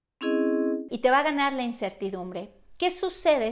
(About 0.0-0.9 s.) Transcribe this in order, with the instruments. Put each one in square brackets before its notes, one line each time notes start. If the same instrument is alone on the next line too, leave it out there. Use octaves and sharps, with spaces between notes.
[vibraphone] C4 C#4 E4 G#4 D#5